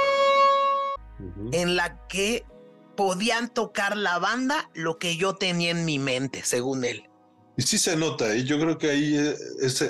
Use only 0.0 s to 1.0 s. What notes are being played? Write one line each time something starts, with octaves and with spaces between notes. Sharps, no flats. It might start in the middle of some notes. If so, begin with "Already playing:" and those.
Already playing: C#5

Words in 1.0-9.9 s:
en la que podían tocar la banda lo que yo tenía en mi mente, según él. Y sí se nota, y yo creo que ahí eh,